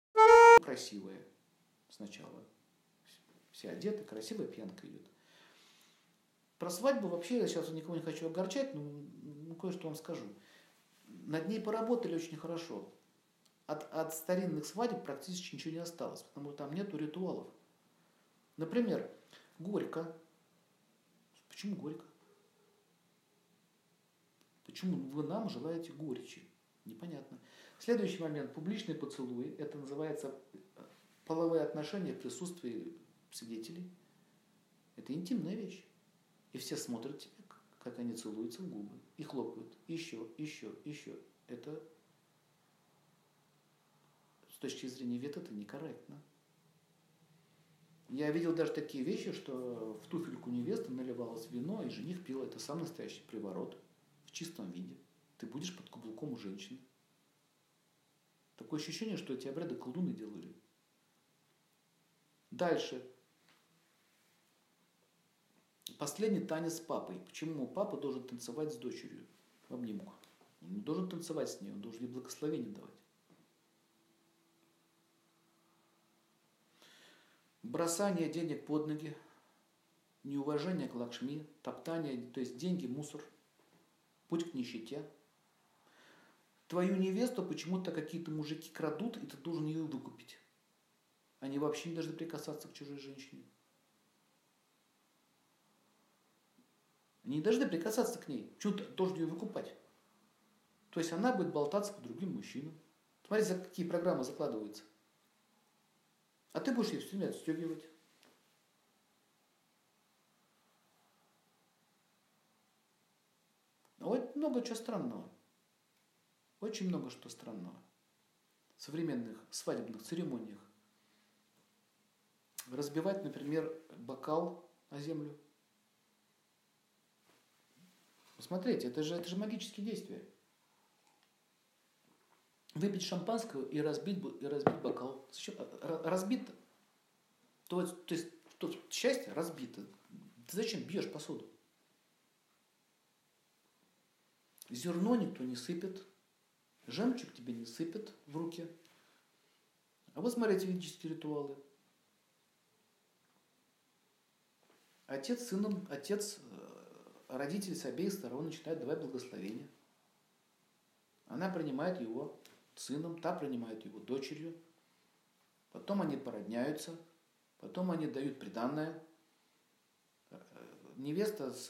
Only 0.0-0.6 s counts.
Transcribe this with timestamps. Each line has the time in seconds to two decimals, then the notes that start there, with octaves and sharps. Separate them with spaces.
0.17 A4
0.26 A#4